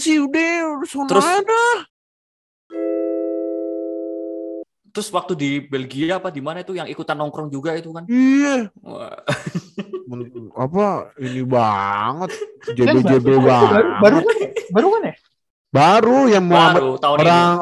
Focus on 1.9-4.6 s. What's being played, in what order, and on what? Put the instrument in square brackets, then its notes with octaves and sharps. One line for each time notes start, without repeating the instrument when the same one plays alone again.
[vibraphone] E4 G#4 B4 C5 E5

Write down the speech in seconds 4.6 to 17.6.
terus waktu di Belgia apa di mana itu yang ikutan nongkrong juga itu kan Iya, apa ini banget, JB-JB baru, banget. baru, baru kan ya? Baru kan ya? Baru yang Muhammad baru tahun orang ini